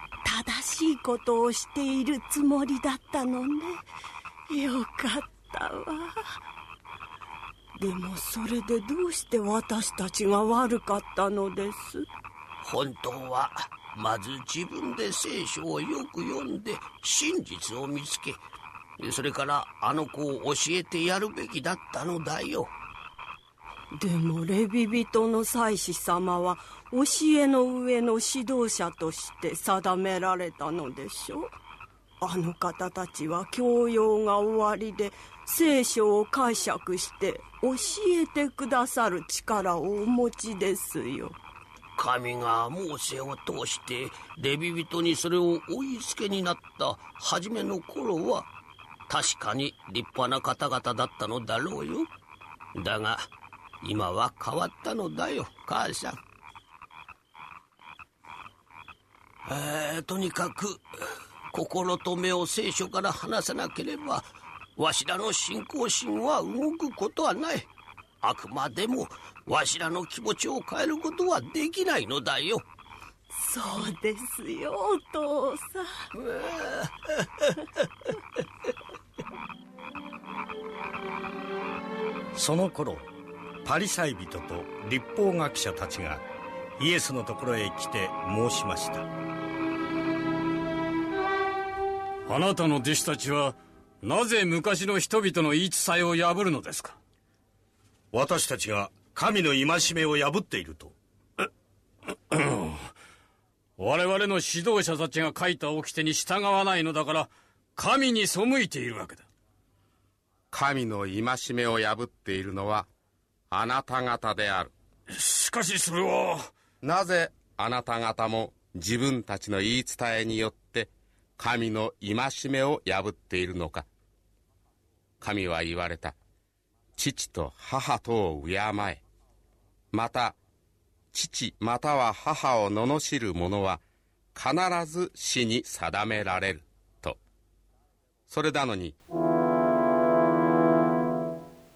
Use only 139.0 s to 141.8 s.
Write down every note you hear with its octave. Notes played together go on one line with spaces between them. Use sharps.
E2 D3 E3 B3 E4 F4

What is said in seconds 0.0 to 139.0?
正しいことをしているつもりだったのね。よかったわ。でもそれでどうして私たちが悪かったのです？本当はまず自分で聖書をよく読んで真実を見つけそれからあの子を教えてやるべきだったのだよ。でもレビ人の祭司様は教えの上の指導者として定められたのでしょあの方たちは教養が終わりで聖書を解釈して教えてくださる力をお持ちですよ。神がモーセを通してレビ人にそれを追いつけになった初めの頃は確かに立派な方々だったのだろうよ。だが、今は変わったのだよ、母さん。えー、とにかく、心と目を聖書から離さなければ、わしらの信仰心は動くことはない。あくまでも、わしらの気持ちを変えることはできないのだよ。そうですよ、お父さん。その頃パリサイ人と立法学者たちがイエスのところへ来て申しました。あなたの弟子たちはなぜ昔の人々の言い伝えを破るのですか？私たちが神の戒めを破っていると。我々の指導者たちが書いた掟に従わないのだから神に背いているわけだ神の戒めを破っているのはあなた方である。しかしそれは。なぜあなた方も自分たちの言い伝えによって神の戒めを破っているのか。神は言われた。父と母とを敬え。また、父または母を罵る者は必ず死に定められる。と。それなのに、